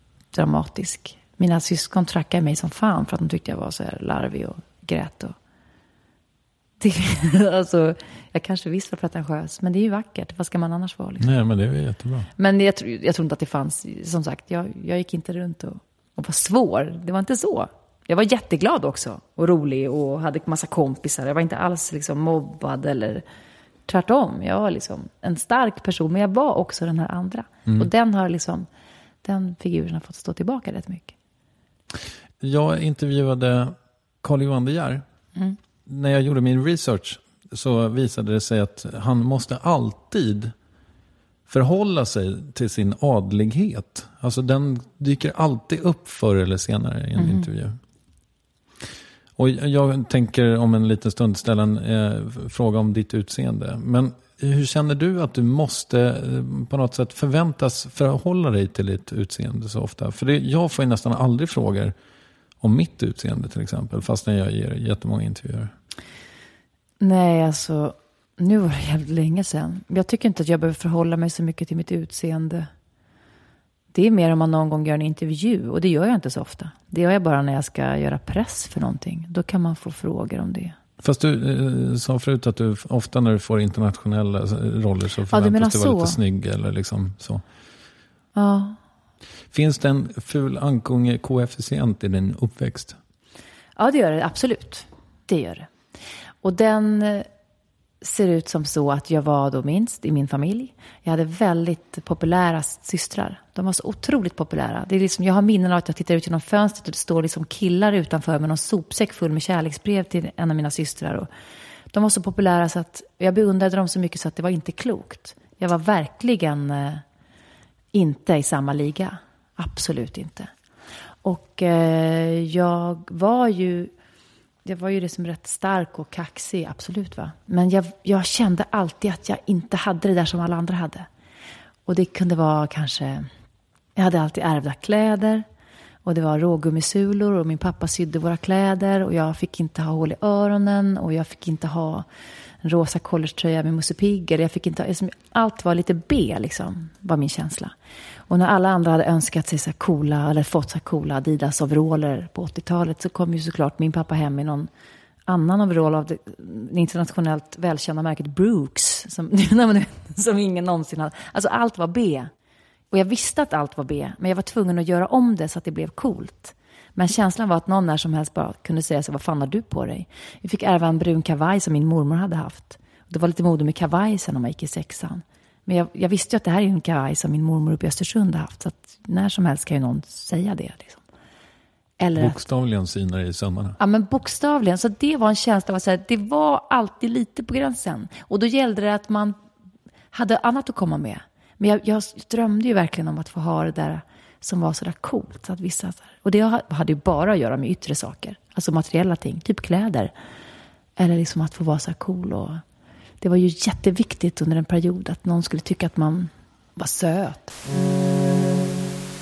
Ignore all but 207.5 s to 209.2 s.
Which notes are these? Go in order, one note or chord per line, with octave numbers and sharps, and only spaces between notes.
C#3 F#3